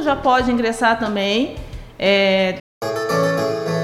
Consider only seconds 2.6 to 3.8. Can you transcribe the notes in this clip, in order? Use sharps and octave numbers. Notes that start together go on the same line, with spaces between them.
A2 G#4
A4
E3 A3 C#4 D5
A4
A2 G#4
E3 A3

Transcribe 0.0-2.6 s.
já pode ingressar também, é,